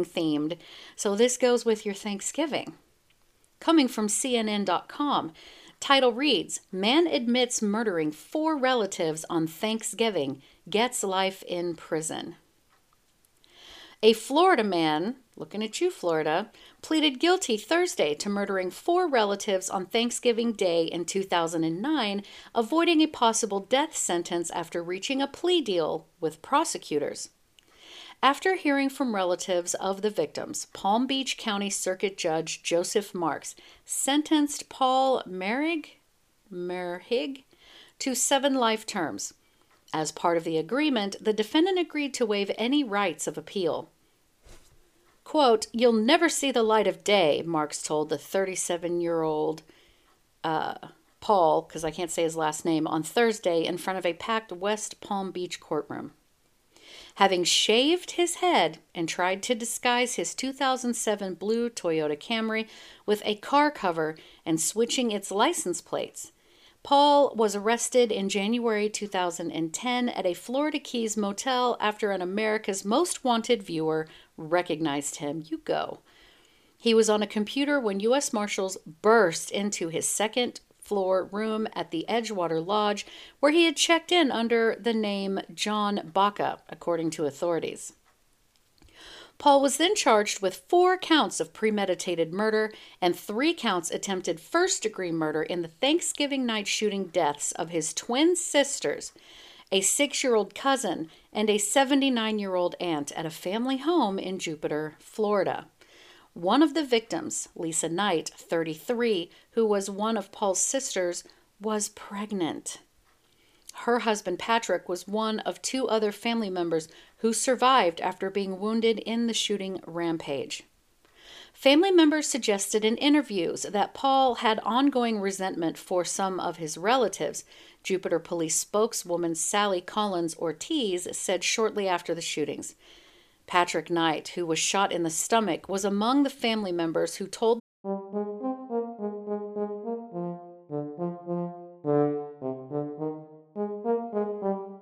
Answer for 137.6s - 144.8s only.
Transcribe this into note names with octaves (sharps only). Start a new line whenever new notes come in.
G3
G#3
C4
A#3
G#3
G#3
G#3
A#3
F3
D3
F3
F3
D3
C3
D3
D#3
G#3
A#3
G#3
G3